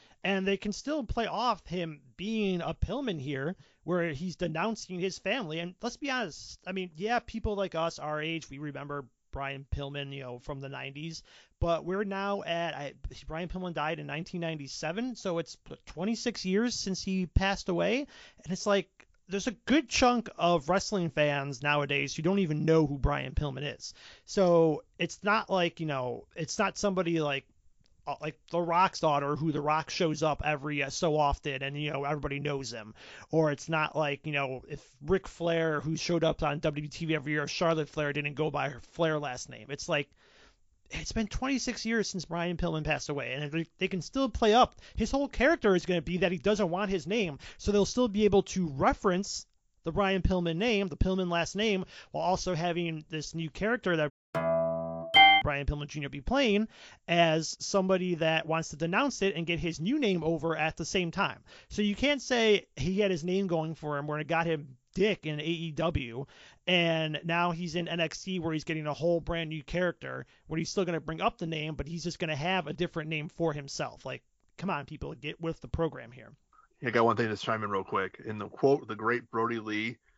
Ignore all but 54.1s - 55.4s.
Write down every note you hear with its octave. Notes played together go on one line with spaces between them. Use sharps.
E2
G#2 G5 C7 G7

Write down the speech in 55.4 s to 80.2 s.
Brian Pillman Jr. be playing as somebody that wants to denounce it and get his new name over at the same time. So you can't say he had his name going for him where it got him dick in AEW, and now he's in NXT where he's getting a whole brand new character where he's still going to bring up the name, but he's just going to have a different name for himself. Like, come on, people, get with the program here. I got one thing to chime in real quick. In the quote, the great Brodie Lee,